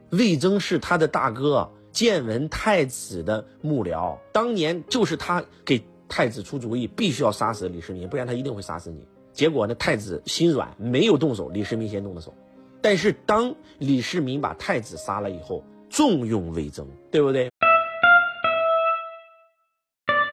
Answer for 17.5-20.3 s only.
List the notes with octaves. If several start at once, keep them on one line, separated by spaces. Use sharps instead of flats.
E5
F5
E5
D5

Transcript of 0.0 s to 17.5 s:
魏征是他的大哥。建文太子的幕僚，当年就是他给太子出主意，必须要杀死李世民，不然他一定会杀死你。结果呢，太子心软，没有动手，李世民先动的手。但是当李世民把太子杀了以后，重用魏征，对不对？